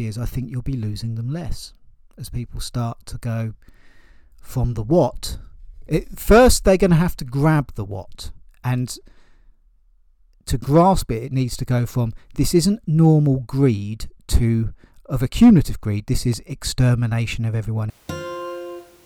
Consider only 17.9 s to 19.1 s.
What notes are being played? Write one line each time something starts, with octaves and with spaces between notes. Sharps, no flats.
F4 C5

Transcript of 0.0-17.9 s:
years, I think you'll be losing them less as people start to go from the what. It, first, they're going to have to grab the what. And to grasp it, it needs to go from this isn't normal greed to of accumulative greed. This is extermination of everyone